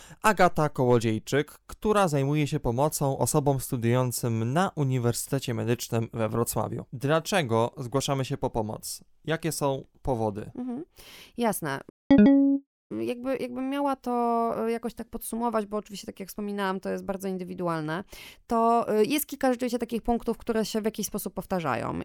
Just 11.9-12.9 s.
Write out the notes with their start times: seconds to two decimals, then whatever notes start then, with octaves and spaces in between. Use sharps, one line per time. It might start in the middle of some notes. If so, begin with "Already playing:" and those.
12.11 C#4
12.18 G#3
12.26 C#4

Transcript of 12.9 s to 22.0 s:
Jakby, jakbym miała to e, jakoś tak podsumować, bo oczywiście, tak jak wspominałam, to jest bardzo indywidualne, to e, jest kilka rzeczywiście takich punktów, które się w jakiś sposób powtarzają.